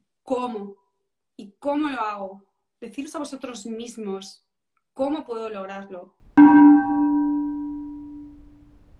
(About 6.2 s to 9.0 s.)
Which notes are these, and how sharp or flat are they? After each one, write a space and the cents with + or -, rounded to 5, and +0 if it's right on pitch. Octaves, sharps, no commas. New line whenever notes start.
D4 -5 A#5 +45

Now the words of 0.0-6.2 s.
¿cómo? ¿Y cómo lo hago? Deciros a vosotros mismos, ¿Cómo puedo lograrlo?